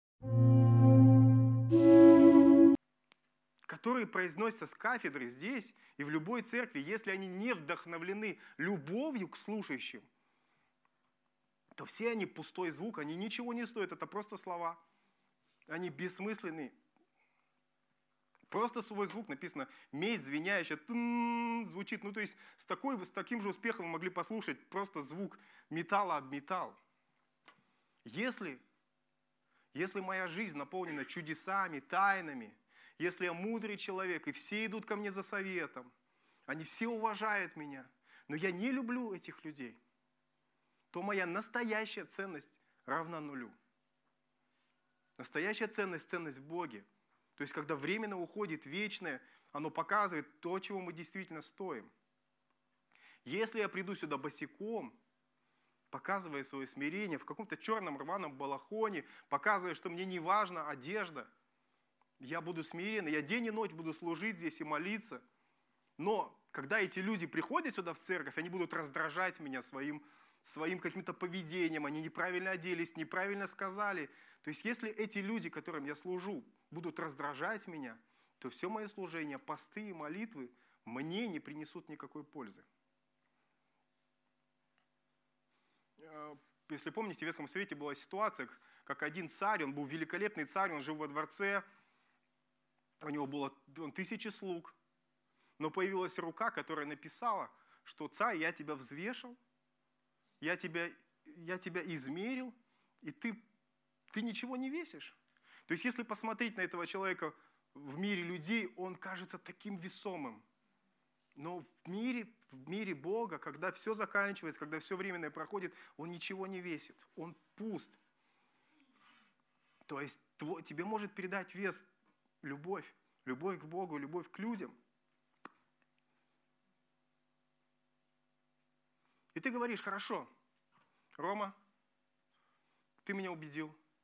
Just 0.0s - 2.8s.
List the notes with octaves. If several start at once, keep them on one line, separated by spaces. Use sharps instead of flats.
A#2 C4
C#4 E4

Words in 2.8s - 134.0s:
которые произносятся с кафедры здесь и в любой церкви, если они не вдохновлены любовью к слушающим– то все они пустой звук, они ничего не стоят, это просто слова. Они бессмысленные. Просто свой звук написано «медь звенящая», звучит, ну то есть с, такой, с таким же успехом вы могли послушать просто звук металла об металл. Если, если моя жизнь наполнена чудесами, тайнами, если я мудрый человек, и все идут ко мне за советом, они все уважают меня, но я не люблю этих людей– то моя настоящая ценность равна нулю. Настоящая ценность– ценность в Боге. То есть, когда временно уходит вечное, оно показывает то, чего мы действительно стоим. Если я приду сюда босиком, показывая свое смирение в каком-то черном рваном балахоне, показывая, что мне не важна одежда, я буду смирен, я день и ночь буду служить здесь и молиться. Но когда эти люди приходят сюда в церковь, они будут раздражать меня своим своим каким-то поведением, они неправильно оделись, неправильно сказали. То есть если эти люди, которым я служу, будут раздражать меня, то все мое служение, посты и молитвы мне не принесут никакой пользы. Э, если помните, в Ветхом Совете была ситуация, как один царь, он был великолепный царь, он жил во дворце, у него было тысячи слуг, но появилась рука, которая написала, что царь, я тебя взвешал, я тебя, я тебя измерил, и ты, ты ничего не весишь. То есть если посмотреть на этого человека в мире людей, он кажется таким весомым. Но в мире, в мире Бога, когда все заканчивается, когда все временное проходит, он ничего не весит, он пуст. То есть тебе может передать вес любовь, любовь к Богу, любовь к людям– И ты говоришь, хорошо, Рома, ты меня убедил.